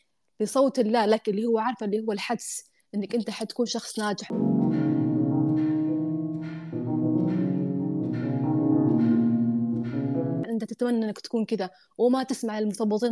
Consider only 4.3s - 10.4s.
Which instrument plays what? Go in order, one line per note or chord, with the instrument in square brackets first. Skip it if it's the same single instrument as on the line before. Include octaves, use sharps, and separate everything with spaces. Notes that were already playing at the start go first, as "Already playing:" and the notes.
Already playing: [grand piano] E3 F#3 G#3 A#3
C#3
D#3
C#3
B2
C#3
D#3
E3
B2
D#3
E3
F#3
C#3
C#3
D#3
B2
C#3
D#3
C#3
B2
A#2
B2
B2
C#3
E3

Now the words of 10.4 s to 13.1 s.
أنت تتمنى إنك تكون كذا وما تسمع المثبطين